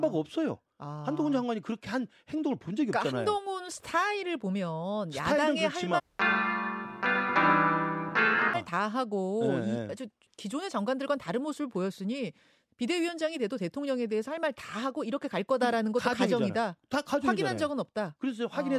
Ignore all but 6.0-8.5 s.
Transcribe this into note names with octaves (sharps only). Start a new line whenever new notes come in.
G3 A3 F4
G3 B3 F4
E3 G3 D4 D#4
A3 A#3 F4 G#4 A4
G#3 A#3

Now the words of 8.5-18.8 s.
말다 하고 네, 이, 네. 아주 기존의 장관들과는 다른 모습을 보였으니 비대위원장이 돼도 대통령에 대해서 할 말 다 하고 이렇게 갈 거다라는 것도 가정이잖아요. 가정이다. 다 가져 확인한 적은 없다. 그래서 확인해 아.